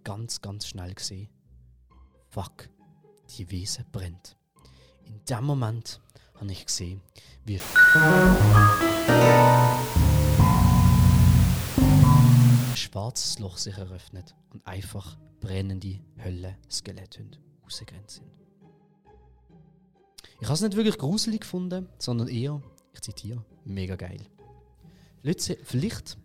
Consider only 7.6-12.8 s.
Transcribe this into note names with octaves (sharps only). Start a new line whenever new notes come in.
F#6 A#6
D#3
F#3
F#1
G#2
D6 D#6 G#6
E4
B2 D4 D#4 A#4
B3 F4 A4
D2 G#2
F1 A#1 F#2 C3
G1 C4
B2 D3 A#3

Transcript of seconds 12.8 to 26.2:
schwarzes Loch sich eröffnet und einfach brennende Hölle-Skeletthunde rausgerannt sind. Ich habe es nicht wirklich gruselig gefunden, sondern eher, ich zitiere, mega geil. Vielleicht